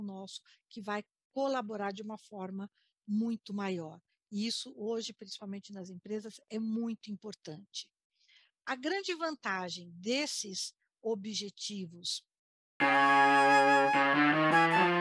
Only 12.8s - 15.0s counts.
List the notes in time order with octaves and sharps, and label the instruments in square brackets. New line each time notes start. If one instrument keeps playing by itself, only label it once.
[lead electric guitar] C#3 [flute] G#5
[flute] G5
G#5
[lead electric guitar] C#3
D3
D#3
[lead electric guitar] E3 [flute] G#5
[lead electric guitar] F#3 [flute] A5
[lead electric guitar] F3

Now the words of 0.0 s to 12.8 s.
nosso, que vai colaborar de uma forma muito maior. E isso hoje, principalmente nas empresas, é muito importante. A grande vantagem desses objetivos